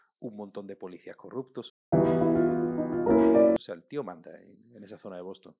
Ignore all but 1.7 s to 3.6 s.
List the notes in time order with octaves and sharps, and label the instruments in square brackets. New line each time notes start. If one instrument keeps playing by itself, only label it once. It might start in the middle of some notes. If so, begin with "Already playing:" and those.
[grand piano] E3 G3 B3 D#4 F#4 [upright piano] E4
[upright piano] E4
F4
F4
D#4
F4
[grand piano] F#3 A#3 C#4 E4 [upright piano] A#4
[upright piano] D5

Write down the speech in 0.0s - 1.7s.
un montón de policías corruptos.